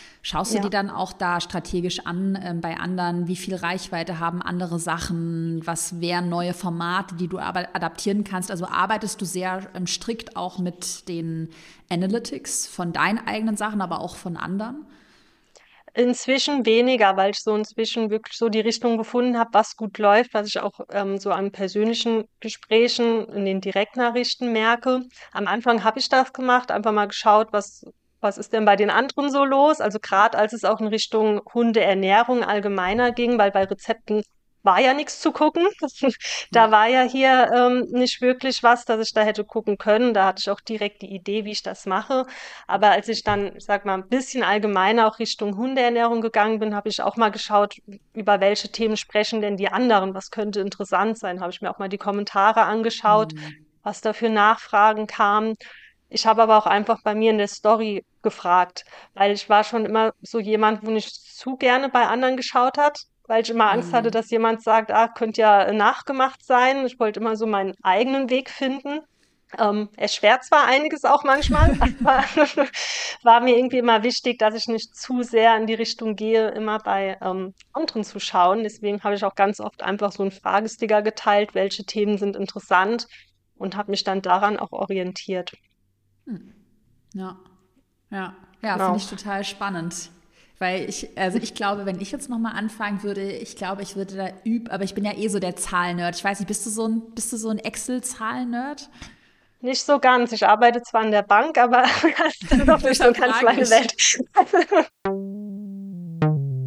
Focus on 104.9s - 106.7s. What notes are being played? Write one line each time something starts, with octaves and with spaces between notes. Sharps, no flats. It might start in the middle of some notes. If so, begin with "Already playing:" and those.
G3
G#3
G3
G#3
G3
F3
E3
D#3
C#3
C3